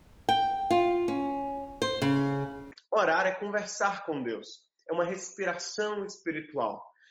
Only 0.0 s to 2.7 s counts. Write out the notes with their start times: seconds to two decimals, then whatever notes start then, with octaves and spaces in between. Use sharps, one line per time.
0.29 G5
0.71 F4
1.08 C#4
1.82 C5
2.02 C#3